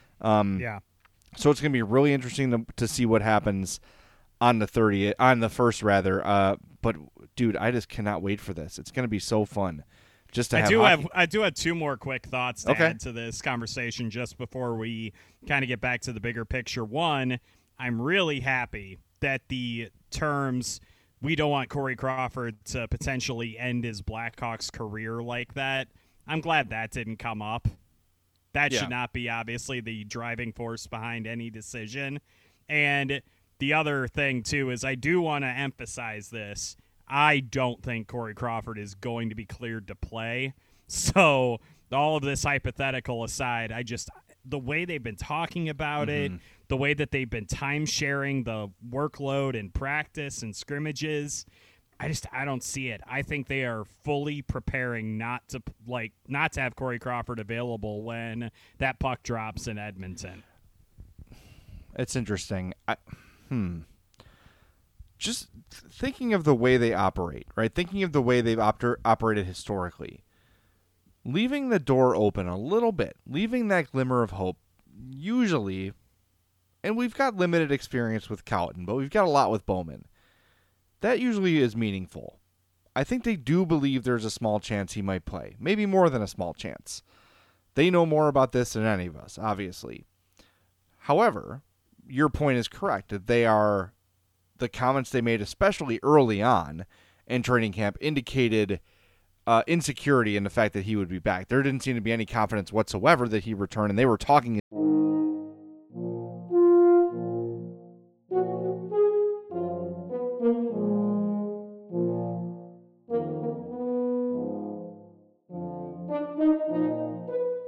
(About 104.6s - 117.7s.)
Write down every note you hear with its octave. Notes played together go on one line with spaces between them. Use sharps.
G#2 D#3 D#4
A#2 F3
F4
A#2 F3
A#2 F3 F#4
F#4
G#4
F#2 F3 F4
B3
A#3
A#2 F3 G#3
A#2 F3
F2 D#3 A#3
A#3
B3
G#2 F3
F2 D3 F3
D4
D#4
A#2 F3 D#4
B4